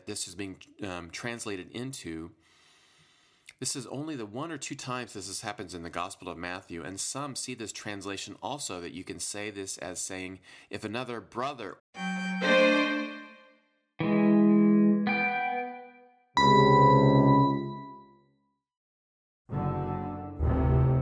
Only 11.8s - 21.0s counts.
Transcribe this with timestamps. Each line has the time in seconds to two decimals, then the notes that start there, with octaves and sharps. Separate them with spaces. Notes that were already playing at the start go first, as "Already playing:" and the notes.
11.95 F#3 G5
12.42 A3 D4 C5 D#5
14.00 E3 G#3
15.07 B3 G5
16.37 C#2 C3 B5
19.50 F#1 D3
20.39 F1 D2 A2 C3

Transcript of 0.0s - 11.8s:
this is being um, translated into. This is only the one or two times this happens in the Gospel of Matthew, and some see this translation also that you can say this as saying, if another brother